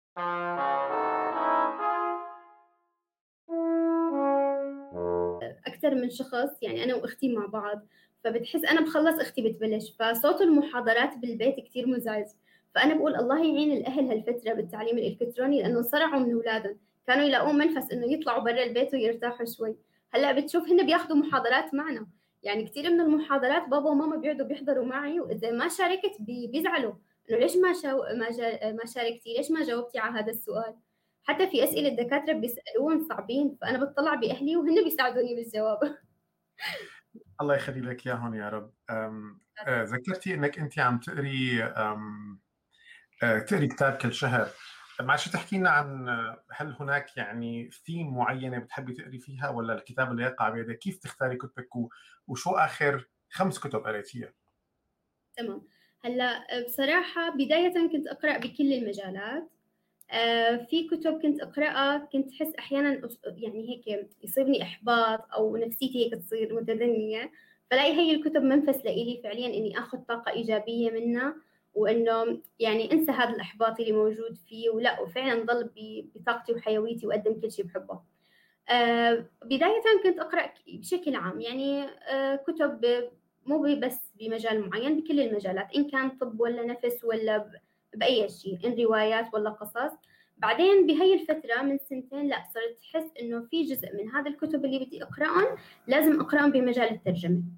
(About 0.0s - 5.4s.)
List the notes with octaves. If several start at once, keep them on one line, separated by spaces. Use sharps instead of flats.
F3
C#2 C#3
A1 D#2 C3 D#4 F#4 A4
A3 B3 C#4 D#4 E4
F4 G#4
E4
C#4
F2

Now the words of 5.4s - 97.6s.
أكثر من شخص يعني أنا وأختي مع بعض فبتحس أنا بخلص أختي بتبلش فصوت المحاضرات بالبيت كثير مزعج. فأنا بقول الله يعين الأهل هالفترة بالتعليم الإلكتروني لأنه صرعوا من أولادهم. كانوا يلاقون منفس إنه يطلعوا برا البيت ويرتاحوا شوي. هلأ بتشوف هن بياخذوا محاضرات معنا. يعني كثير من المحاضرات بابا وماما بيقعدوا بيحضروا معي وإذا ما شاركت بيزعلوا. ليش ما شو... ما جا... ما شاركتي؟ ليش ما جاوبتي على هذا السؤال؟ حتى في أسئلة الدكاترة بيسألون صعبين فأنا بطلع بأهلي وهن بيساعدوني بالجواب. الله يخلي لك إياهم يا رب. أم... أه ذكرتي إنك أنت عم تقري أم... أه تقري كتاب كل شهر. معلش تحكي لنا عن هل هناك يعني ثيم معينة بتحبي تقري فيها ولا الكتاب اللي يقع بيدك؟ كيف تختاري كتبك وشو آخر خمس كتب قريتيها؟ تمام. هلا بصراحة بداية كنت أقرأ بكل المجالات. آه، في كتب كنت أقرأها كنت أحس أحيانا يعني هيك يصيبني إحباط أو نفسيتي هيك تصير متدنية. فلاقي هي الكتب منفس لإلي فعليا إني آخذ طاقة إيجابية منها وإنه يعني أنسى هذا الإحباط اللي موجود فيه ولا وفعلا ضل بطاقتي وحيويتي وأقدم كل شيء بحبه. آه بداية كنت أقرأ بشكل عام يعني آه كتب مو بس بمجال معين بكل المجالات إن كان طب ولا نفس ولا بأي شيء إن روايات ولا قصص. بعدين بهي الفترة من سنتين لا صرت أحس إنه في جزء من هذا الكتب اللي بدي أقرأهم لازم أقرأهم بمجال الترجمة